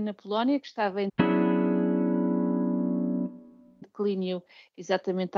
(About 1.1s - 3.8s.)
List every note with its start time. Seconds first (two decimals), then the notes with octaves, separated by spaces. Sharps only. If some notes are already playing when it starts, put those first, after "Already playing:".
1.19 F#3 B3 C#4 D4 E4 G#4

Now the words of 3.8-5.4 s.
declínio exatamente